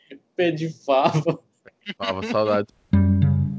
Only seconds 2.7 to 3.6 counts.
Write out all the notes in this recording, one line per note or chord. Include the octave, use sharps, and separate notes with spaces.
F#2 G3
C#3